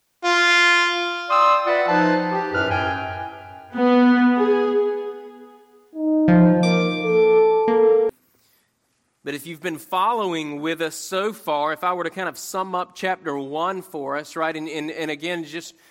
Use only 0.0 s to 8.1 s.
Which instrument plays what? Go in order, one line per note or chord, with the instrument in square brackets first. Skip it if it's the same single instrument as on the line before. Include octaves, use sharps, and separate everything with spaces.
[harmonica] F4
[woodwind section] D5 G5 C6 D#6 E6
F4 B4 D5 E5 F#5
F3 D#4 B4 C5 A5
G4
F#2 A2 B4 F6
F#2 G5 G#5
[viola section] B3
G#4
[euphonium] D#4
[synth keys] F3
[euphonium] A#3 [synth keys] D6
[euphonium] A4
[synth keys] A#3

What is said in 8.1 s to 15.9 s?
But if you've been following with us so far, if I were to kind of sum up chapter one for us, right, and, and, and again, just